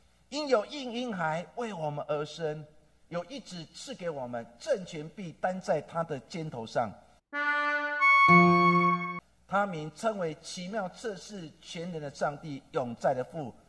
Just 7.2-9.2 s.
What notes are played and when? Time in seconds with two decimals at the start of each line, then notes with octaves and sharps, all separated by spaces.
7.34 D4
8.00 C#6
8.28 F3 C#6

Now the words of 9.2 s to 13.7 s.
他名称为奇妙测试全能的上帝，永在的父，